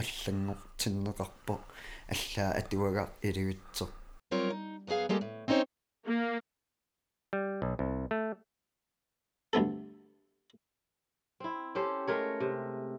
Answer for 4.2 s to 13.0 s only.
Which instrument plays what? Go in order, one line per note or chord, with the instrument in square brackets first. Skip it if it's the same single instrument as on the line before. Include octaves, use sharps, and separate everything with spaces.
[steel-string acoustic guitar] F#3 G3 C4 F4 A#4 C#5
D#4
F#2 B3 C#4 G#4 F5
G3 G#3 A#3 G4 A4
A2
C4 C#4 D#4 C5 C#5
[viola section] A#3
[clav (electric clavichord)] G3
B1
C2
A3
[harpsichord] D2 G2 B3 A4
[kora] C4 E4
C#4 G4 A4 C5
G#3 A3 A#4 C#5
C3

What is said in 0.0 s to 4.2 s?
аллангортиннеқарпо аллаа атуага илуитсер